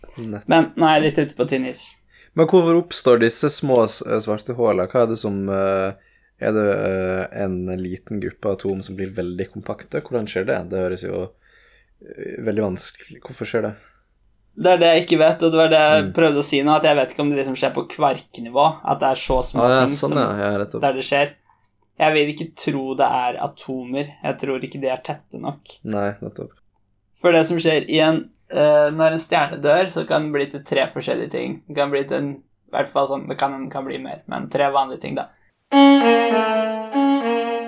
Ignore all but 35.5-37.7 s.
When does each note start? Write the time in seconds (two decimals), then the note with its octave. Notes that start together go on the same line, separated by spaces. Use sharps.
35.73 C#4
36.03 A#3
36.33 A3
36.93 C#4
37.23 A#3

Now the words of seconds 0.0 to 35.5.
Nett. Men nå er jeg litt ute på tynn is. Men hvorfor oppstår disse små svarte hullene? Hva er det som eh, Er det eh, en liten gruppe atom som blir veldig kompakte? Hvordan skjer det? Det høres jo eh, veldig vanskelig Hvorfor skjer det? Det er det jeg ikke vet, og det var det jeg Mm. prøvde å si nå, at jeg vet ikke om det liksom skjer på kvarknivå, at det er så små Ah, ja, ting sånn, som, ja. ja der det skjer. Jeg vil ikke tro det er atomer. Jeg tror ikke de er tette nok. Nei, nettopp. For det som skjer i en uh, Når en stjerne dør, så kan den bli til tre forskjellige ting. Det kan bli til en i hvert fall sånn, Det kan, kan bli mer, men tre vanlige ting, da.